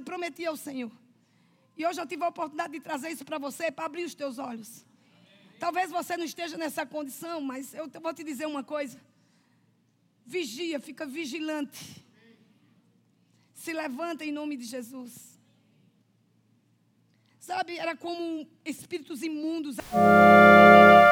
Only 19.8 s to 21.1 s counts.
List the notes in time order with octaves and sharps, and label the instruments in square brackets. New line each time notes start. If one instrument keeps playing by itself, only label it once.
[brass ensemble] G#2 F3 G#3 D5 F5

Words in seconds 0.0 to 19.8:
prometi ao Senhor. E hoje eu tive a oportunidade de trazer isso para você, para abrir os teus olhos. Talvez você não esteja nessa condição, mas eu vou te dizer uma coisa. Vigia, fica vigilante. Se levanta em nome de Jesus. Sabe, era como espíritos imundos